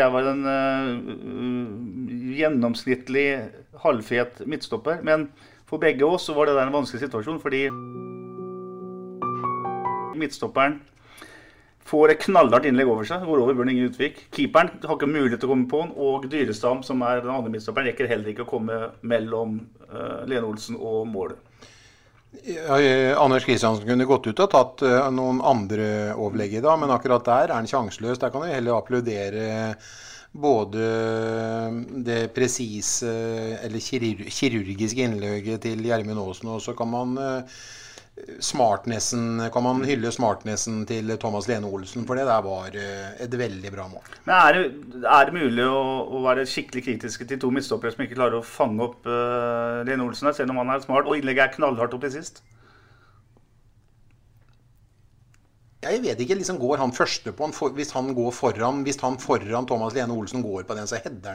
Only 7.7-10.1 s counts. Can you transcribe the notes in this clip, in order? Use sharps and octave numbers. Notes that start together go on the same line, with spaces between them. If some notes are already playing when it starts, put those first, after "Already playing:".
Already playing: B2 D6
F#3
F#3
F#3
B2 D6
C#6
F#3 G5
B5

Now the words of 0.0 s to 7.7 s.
jeg var en gjennomsnittlig halvfet midtstopper. Men for begge oss så var det der en vanskelig situasjon, fordi